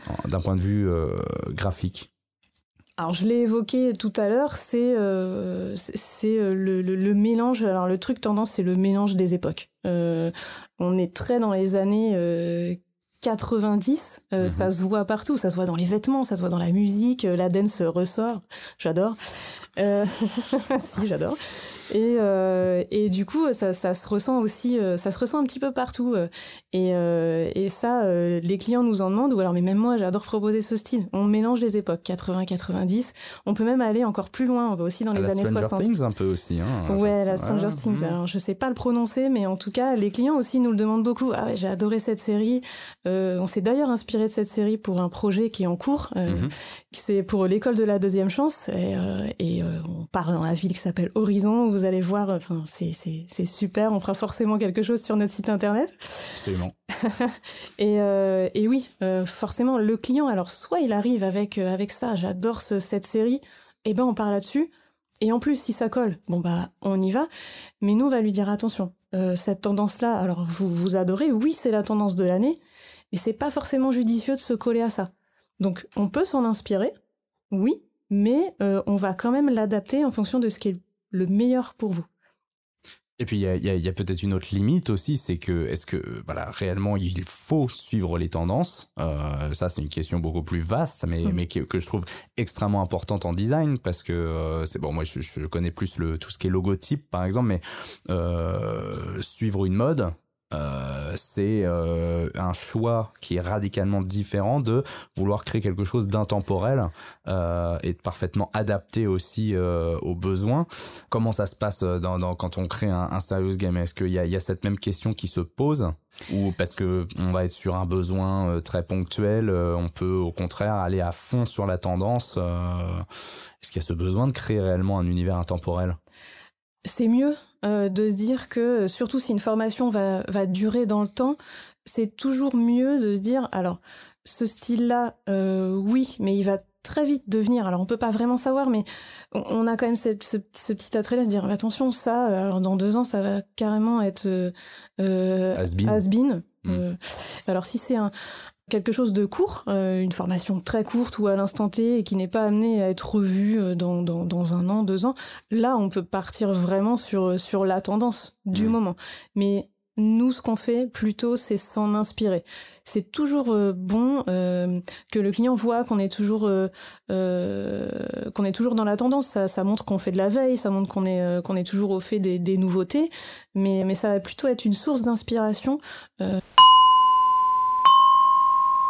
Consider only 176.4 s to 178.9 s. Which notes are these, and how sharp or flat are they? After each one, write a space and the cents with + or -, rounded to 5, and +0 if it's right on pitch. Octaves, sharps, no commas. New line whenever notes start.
C6 -40
C6 +45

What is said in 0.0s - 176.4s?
d'un point de vue euh, graphique alors je l'ai évoqué tout à l'heure, c'est euh, c'est le, le, mélange. Alors le truc tendance, c'est le mélange des époques. On est très dans les années 90, euh, mhm. ça se voit partout, ça se voit dans les vêtements, ça se voit dans la musique, la dance ressort, j'adore. Euh, si, j'adore. Et, euh, et du coup, ça, ça se ressent aussi, euh, ça se ressent un petit peu partout. Euh, et, euh, et ça, les clients nous en demandent, ou alors, mais même moi, j'adore proposer ce style. On mélange les époques, 80, 90. On peut même aller encore plus loin. On va aussi dans les années Stranger 60. Things un peu aussi. Hein, ouais, la Stranger Things. Alors, je sais pas le prononcer, mais en tout cas, les clients aussi nous le demandent beaucoup. Ah ouais, j'ai adoré cette série. On s'est d'ailleurs inspiré de cette série pour un projet qui est en cours. Mm C'est pour l'école de la deuxième chance. Et, et on part dans la ville qui s'appelle Horizon. Vous allez voir, enfin, c'est, super. On fera forcément quelque chose sur notre site internet. Absolument. et, euh, et oui, euh, forcément, le client, alors, soit il arrive avec, euh, avec ça, j'adore ce, cette série, et eh ben, on part là-dessus. Et en plus, si ça colle, bon bah, on y va. Mais nous, on va lui dire attention. Euh, cette tendance-là, alors vous vous adorez, oui, c'est la tendance de l'année, mais c'est pas forcément judicieux de se coller à ça. Donc, on peut s'en inspirer, oui, mais euh, on va quand même l'adapter en fonction de ce qui est le meilleur pour vous. Et puis il y a, peut-être une autre limite aussi, c'est que est-ce que voilà réellement il faut suivre les tendances? Euh, Ça c'est une question beaucoup plus vaste, mais hmm. mais que, je trouve extrêmement importante en design parce que euh, c'est bon moi je, je, connais plus le tout ce qui est logotype par exemple, mais euh, suivre une mode euh, c'est euh, un choix qui est radicalement différent de vouloir créer quelque chose d'intemporel euh, et parfaitement adapté aussi euh, aux besoins. Comment ça se passe dans, dans quand on crée un, un serious game? Est-ce qu'il y a, y a cette même question qui se pose? Ou parce que on va être sur un besoin euh, très ponctuel, on peut au contraire aller à fond sur la tendance Est-ce qu'il y a ce besoin de créer réellement un univers intemporel? C'est mieux euh, de se dire que, surtout si une formation va, va durer dans le temps, c'est toujours mieux de se dire, alors, ce style-là, euh, oui, mais il va très vite devenir, alors on peut pas vraiment savoir, mais on, a quand même ce, petit attrait-là, se dire, attention, ça, alors dans deux ans, ça va carrément être euh, has-been. Hmm. alors si c'est un, quelque chose de court, euh, une formation très courte ou à l'instant T et qui n'est pas amenée à être revue euh, dans, dans, dans, un an, deux ans, là on peut partir vraiment sur, sur la tendance du mmh. moment. Mais nous, ce qu'on fait plutôt, c'est s'en inspirer. C'est toujours euh, bon que le client voit qu'on est toujours qu'on est toujours dans la tendance. Ça, ça montre qu'on fait de la veille, ça montre qu'on est qu'on est toujours au fait des, des, nouveautés. Mais mais ça va plutôt être une source d'inspiration